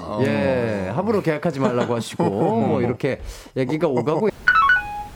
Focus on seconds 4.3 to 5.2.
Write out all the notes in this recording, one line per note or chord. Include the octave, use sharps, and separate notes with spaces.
F#6
E6
C#6
F#6
G#5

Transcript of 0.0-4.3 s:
어. 예, 함부로 계약하지 말라고 하시고, 뭐, 이렇게 얘기가 오가고